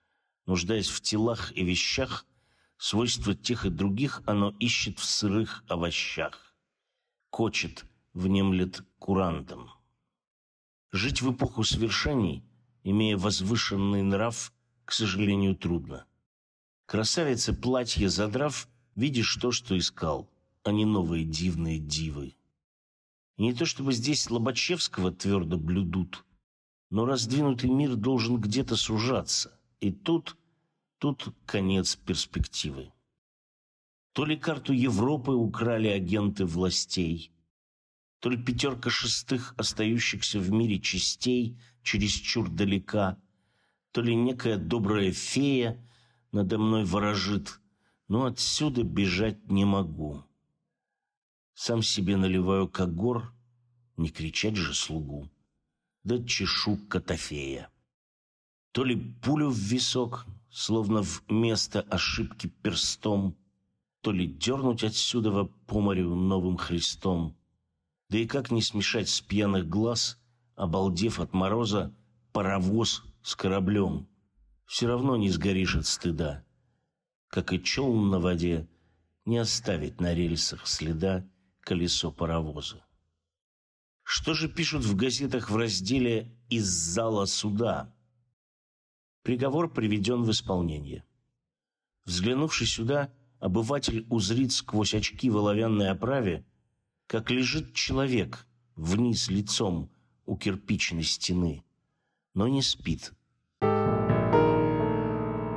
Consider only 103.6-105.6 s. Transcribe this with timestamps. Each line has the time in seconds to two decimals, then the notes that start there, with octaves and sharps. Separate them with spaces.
103.62 G#2 G4 A4
103.86 A#1
104.09 A#1
104.32 D#3 G#4 A#4
104.56 D#3
104.80 A3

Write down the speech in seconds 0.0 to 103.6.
Нуждаясь в телах и вещах, свойства тех и других оно ищет в сырых овощах. Кочет, внемлет курантом. Жить в эпоху свершений– имея возвышенный нрав, к сожалению, трудно. Красавица платье задрав, видишь то, что искал, а не новые дивные дивы. И не то чтобы здесь Лобачевского твердо блюдут, но раздвинутый мир должен где-то сужаться, и тут, тут конец перспективы. То ли карту Европы украли агенты властей, то ли пятерка шестых остающихся в мире частей чересчур далека, то ли некая добрая фея надо мной ворожит, но отсюда бежать не могу. Сам себе наливаю когор, не кричать же слугу, да чешу котофея. То ли пулю в висок, словно в место ошибки перстом, то ли дернуть отсюда во морю новым Христом. Да и как не смешать с пьяных глаз обалдев от мороза, паровоз с кораблем. Все равно не сгоришь от стыда. Как и челн на воде, не оставить на рельсах следа колесо паровоза. Что же пишут в газетах в разделе «Из зала суда»? Приговор приведен в исполнение. Взглянувший сюда, обыватель узрит сквозь очки в оловянной оправе, как лежит человек вниз лицом у кирпичной стены, но не спит,